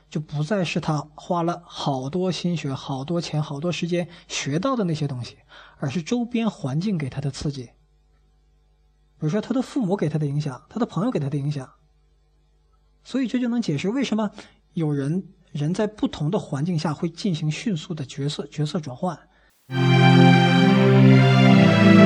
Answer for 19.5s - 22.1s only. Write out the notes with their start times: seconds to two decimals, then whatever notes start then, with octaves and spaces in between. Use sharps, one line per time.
19.68 C3 F3 G5
20.56 C3 G3
21.00 F5
21.43 A2 E3 G3 E5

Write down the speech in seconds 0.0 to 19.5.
就不再是他花了好多心血、好多钱、好多时间学到的那些东西，而是周边环境给他的刺激。比如说他的父母给他的影响，他的朋友给他的影响。所以这就能解释为什么有人人在不同的环境下会进行迅速的角色角色转换，